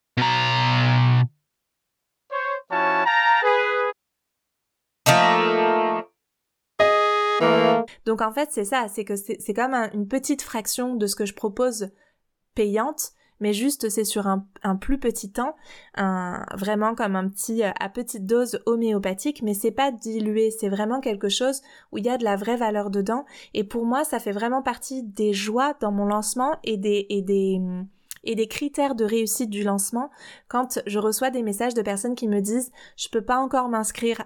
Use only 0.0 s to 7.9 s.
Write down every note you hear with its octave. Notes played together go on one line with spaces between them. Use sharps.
B2 A#5
C5 C#5
F3 C#4 E4 F#4 C#5 A5
F5 G5 A5 A#5
G#4 B4
F3 A3 A#3 D#4
G#4 D#5
E3 A3 A#3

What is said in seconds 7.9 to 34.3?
Donc en fait, c'est ça, c'est que c'est comme une petite fraction de ce que je propose payante, mais juste c'est sur un, plus petit temps, un, vraiment comme un petit à petite dose homéopathique, mais c'est pas dilué, c'est vraiment quelque chose où il y a de la vraie valeur dedans. Et pour moi, ça fait vraiment partie des joies dans mon lancement et des et des et des critères de réussite du lancement. Quand je reçois des messages de personnes qui me disent je peux pas encore m'inscrire